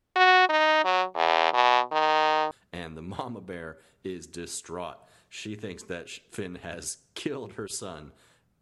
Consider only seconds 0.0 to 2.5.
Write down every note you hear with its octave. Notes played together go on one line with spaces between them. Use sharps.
F#4
D#4
F#3
E2
B2
D#3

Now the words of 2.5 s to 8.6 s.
And the mama bear is distraught. She thinks that Finn has killed her son.